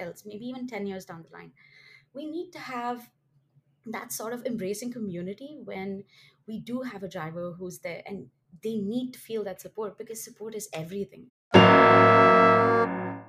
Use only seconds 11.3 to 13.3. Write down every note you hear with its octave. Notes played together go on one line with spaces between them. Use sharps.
A1 F#3 A#3 E5 F7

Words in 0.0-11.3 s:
else maybe even 10 years down the line. We need to have that sort of embracing community when we do have a driver who's there. And they need to feel that support because support is everything